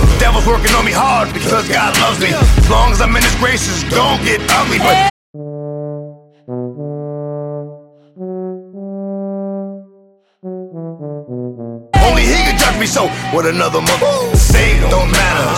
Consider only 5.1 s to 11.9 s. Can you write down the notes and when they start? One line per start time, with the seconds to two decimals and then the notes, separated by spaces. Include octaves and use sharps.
5.35 D3
6.48 B2
6.76 D3
8.18 F#3
8.74 G3
10.44 F#3
10.72 E3
11.00 D3
11.28 B2
11.57 A#2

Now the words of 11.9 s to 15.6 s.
only He can judge me. So what another mother say don't matter.